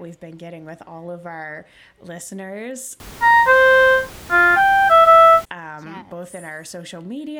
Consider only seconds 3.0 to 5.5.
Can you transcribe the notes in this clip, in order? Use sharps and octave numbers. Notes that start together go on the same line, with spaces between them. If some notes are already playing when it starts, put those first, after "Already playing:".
A#5
C5
F4
G5
E5
E5